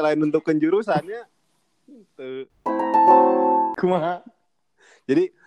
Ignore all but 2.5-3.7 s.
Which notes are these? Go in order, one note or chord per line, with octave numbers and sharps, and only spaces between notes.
A3 C4 E4 B5
A#5
A5
F#3 A3 C4 A5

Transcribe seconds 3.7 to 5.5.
kumaha? Jadi